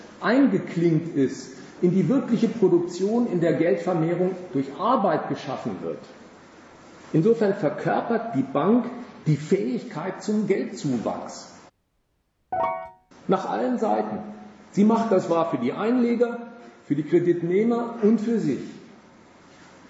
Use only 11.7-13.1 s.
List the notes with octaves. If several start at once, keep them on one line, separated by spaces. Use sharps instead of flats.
E5 F#5 A#5 C#6